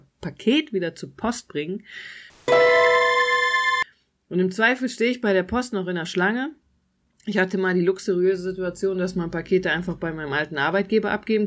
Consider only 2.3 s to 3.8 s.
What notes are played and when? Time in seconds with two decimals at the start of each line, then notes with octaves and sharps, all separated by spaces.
2.48 B4 E5 C6 A6